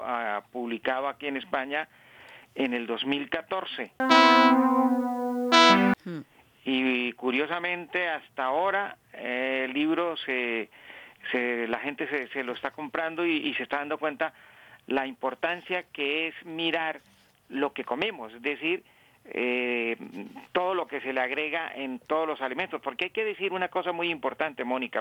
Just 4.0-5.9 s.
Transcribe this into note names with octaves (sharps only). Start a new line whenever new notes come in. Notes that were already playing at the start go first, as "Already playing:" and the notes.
Already playing: C4
B3 E4
B3 E4
G3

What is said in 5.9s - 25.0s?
Hmm. Y curiosamente, hasta ahora, eh, el libro se, la gente se, lo está comprando y se está dando cuenta la importancia que es mirar lo que comemos, es decir, eh, todo lo que se le agrega en todos los alimentos, porque hay que decir una cosa muy importante, Mónica,